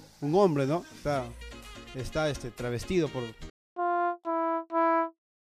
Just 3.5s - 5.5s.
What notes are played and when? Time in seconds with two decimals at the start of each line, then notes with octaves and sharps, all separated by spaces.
3.78 F4
4.26 E4
4.72 E4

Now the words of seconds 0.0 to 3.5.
un hombre, ¿no? Está, está este, travestido por